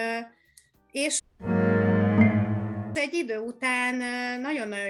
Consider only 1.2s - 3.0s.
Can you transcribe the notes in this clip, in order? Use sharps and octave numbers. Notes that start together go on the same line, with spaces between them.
G#2 F#3 A#3
A2 A3 C7